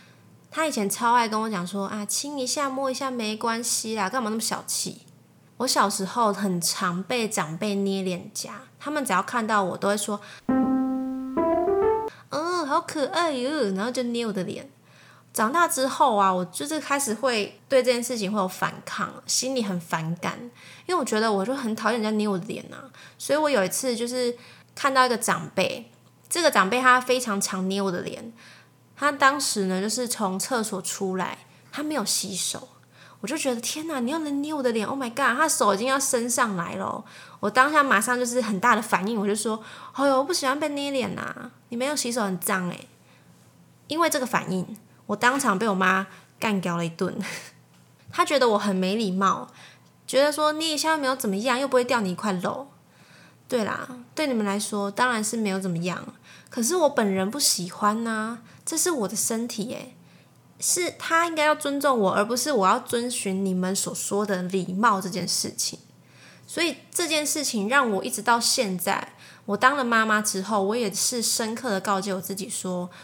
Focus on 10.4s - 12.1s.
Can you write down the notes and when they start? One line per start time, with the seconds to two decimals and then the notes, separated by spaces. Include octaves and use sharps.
10.49 C4
10.63 C4
11.37 E4
11.52 F4
11.67 G4
11.82 A4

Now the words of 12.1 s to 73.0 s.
：“嗯，好可爱哟。”然后就捏我的脸。长大之后啊，我就是开始会对这件事情会有反抗，心里很反感，因为我觉得我就很讨厌人家捏我的脸呐。所以我有一次就是。看到一个长辈，这个长辈他非常常捏我的脸。他当时呢，就是从厕所出来，他没有洗手，我就觉得天哪，你又能捏我的脸，Oh my god，他手已经要伸上来了。我当下马上就是很大的反应，我就说：“哎呦，我不喜欢被捏脸呐，你没有洗手很脏诶。”因为这个反应，我当场被我妈干掉了一顿。她觉得我很没礼貌，觉得说捏一下又没有怎么样，又不会掉你一块肉。对啦，对你们来说当然是没有怎么样，可是我本人不喜欢呐，这是我的身体诶，是他应该要尊重我，而不是我要遵循你们所说的礼貌这件事情。所以这件事情让我一直到现在，我当了妈妈之后，我也是深刻的告诫我自己，说